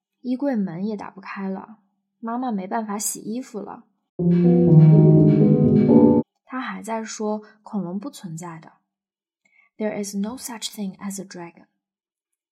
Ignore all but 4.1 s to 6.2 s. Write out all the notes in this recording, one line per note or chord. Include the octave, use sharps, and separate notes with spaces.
F3
B3 F4
D#3
G#3 D#4 F#4
D3
G#3 B3
B2
A#3 D4 G#4 B4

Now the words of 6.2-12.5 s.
他还在说恐龙不存在的。There is no such thing as a dragon。